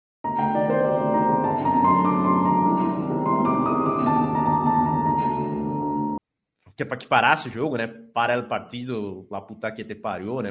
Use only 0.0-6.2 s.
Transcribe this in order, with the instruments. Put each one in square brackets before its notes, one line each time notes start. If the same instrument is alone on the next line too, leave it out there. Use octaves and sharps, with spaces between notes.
[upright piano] D2 A#5
D2 G5
D#3 D5
C3 C5
D2 D5
D2
D#3 A#5
C3
D3 A5
F#2 A#5
F#2
C6
D3
D3 D6
F#2 C6
F#2
D3 A#5
C2
C2
D#3
C3
C2 C6
C2
D6
D#3
C3 D#6
D3 D6
D#2
A5
D#2
D3 A#5
D3 A5
D#2
A5
D#2
A#5
D3
D3 A#5
D2
D2
D3
D3
D2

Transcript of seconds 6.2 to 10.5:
que, que parasse o jogo, né? Para o partido, lá puta que te pariu, né?